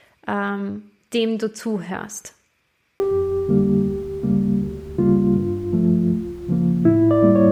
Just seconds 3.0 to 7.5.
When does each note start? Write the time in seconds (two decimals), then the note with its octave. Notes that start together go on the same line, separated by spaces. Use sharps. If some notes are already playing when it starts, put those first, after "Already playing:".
Already playing: G4
3.11 F2
3.48 D3 G3 A#3
3.86 D2
4.23 C#3 G3 A#3
4.61 D2
4.98 C#3 G3 A#3 F4
5.36 G2
5.73 F3 A3
6.11 C#2
6.48 C#3 F3 A#3
6.85 A2 E4
7.11 D5
7.23 G3 A#3
7.36 C#5